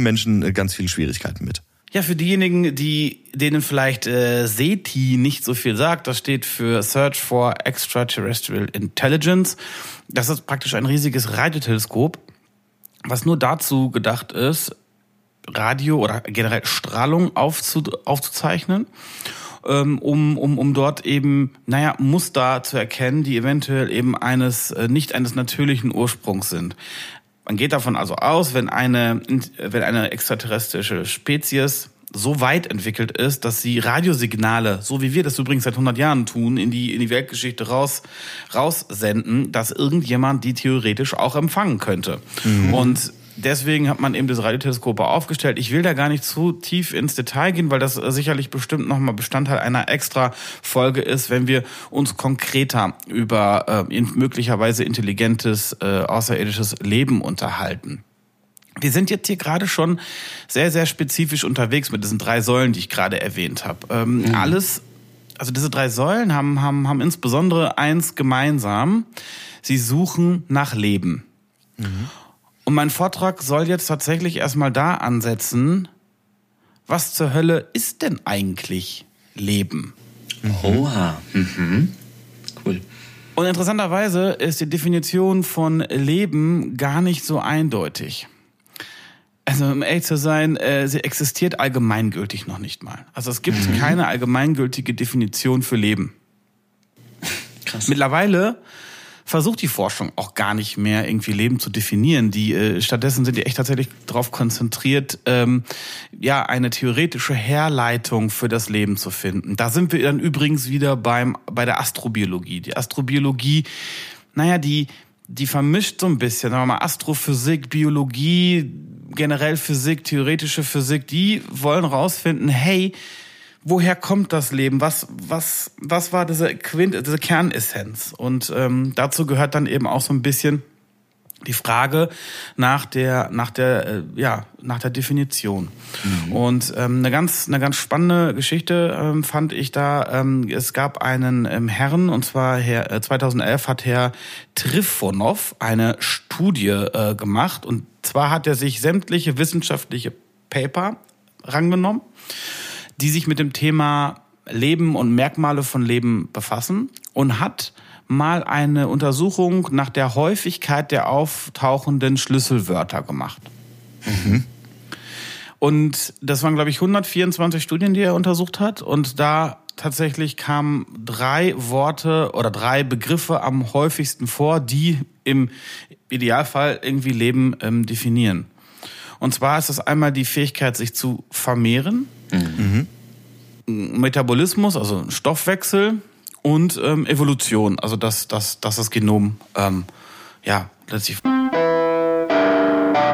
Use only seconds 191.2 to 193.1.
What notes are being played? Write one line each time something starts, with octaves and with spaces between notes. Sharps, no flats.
C4
E4 B4
D4 G4 A#4 E5
B1 D5 F#5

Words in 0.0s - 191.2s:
Menschen äh, ganz viele Schwierigkeiten mit. Ja, für diejenigen, die denen vielleicht äh, SETI nicht so viel sagt, das steht für Search for Extraterrestrial Intelligence. Das ist praktisch ein riesiges Radioteleskop, was nur dazu gedacht ist, Radio oder generell Strahlung aufzu, aufzuzeichnen, ähm, um, um, um dort eben, naja, Muster zu erkennen, die eventuell eben eines, äh, nicht eines natürlichen Ursprungs sind. Man geht davon also aus, wenn eine, wenn eine extraterrestrische Spezies so weit entwickelt ist, dass sie Radiosignale, so wie wir das übrigens seit 100 Jahren tun, in die, in die Weltgeschichte raus, raussenden, dass irgendjemand die theoretisch auch empfangen könnte. Mhm. Und deswegen hat man eben das Radioteleskop aufgestellt. Ich will da gar nicht zu tief ins Detail gehen, weil das sicherlich bestimmt nochmal Bestandteil einer extra Folge ist, wenn wir uns konkreter über äh, möglicherweise intelligentes äh, außerirdisches Leben unterhalten. Wir sind jetzt hier gerade schon sehr, sehr spezifisch unterwegs mit diesen drei Säulen, die ich gerade erwähnt habe. Ähm, mhm. Alles, also diese drei Säulen haben, haben, haben insbesondere eins gemeinsam. Sie suchen nach Leben. Mhm. Und mein Vortrag soll jetzt tatsächlich erstmal da ansetzen, was zur Hölle ist denn eigentlich Leben? Oha. Mhm. Cool. Und interessanterweise ist die Definition von Leben gar nicht so eindeutig. Also um ehrlich zu sein, äh, sie existiert allgemeingültig noch nicht mal. Also es gibt mhm. keine allgemeingültige Definition für Leben. Krass. Mittlerweile versucht die Forschung auch gar nicht mehr irgendwie Leben zu definieren. Die äh, stattdessen sind die echt tatsächlich darauf konzentriert, ähm, ja eine theoretische Herleitung für das Leben zu finden. Da sind wir dann übrigens wieder beim bei der Astrobiologie. Die Astrobiologie, naja, die die vermischt so ein bisschen, sagen wir mal, Astrophysik, Biologie, generell Physik, theoretische Physik, die wollen rausfinden, hey, woher kommt das Leben? Was, was, was war diese Quint, diese Kernessenz? Und ähm, dazu gehört dann eben auch so ein bisschen die Frage nach der nach der äh, ja nach der Definition mhm. und ähm, eine ganz eine ganz spannende Geschichte ähm, fand ich da ähm, es gab einen ähm, Herrn und zwar Herr, äh, 2011 hat Herr Trifonov eine Studie äh, gemacht und zwar hat er sich sämtliche wissenschaftliche Paper rangenommen die sich mit dem Thema Leben und Merkmale von Leben befassen und hat mal eine Untersuchung nach der Häufigkeit der auftauchenden Schlüsselwörter gemacht. Mhm. Und das waren, glaube ich, 124 Studien, die er untersucht hat. Und da tatsächlich kamen drei Worte oder drei Begriffe am häufigsten vor, die im Idealfall irgendwie Leben ähm, definieren. Und zwar ist es einmal die Fähigkeit, sich zu vermehren, mhm. Metabolismus, also Stoffwechsel und ähm, Evolution, also dass, dass, dass das Genom ähm, ja, letztlich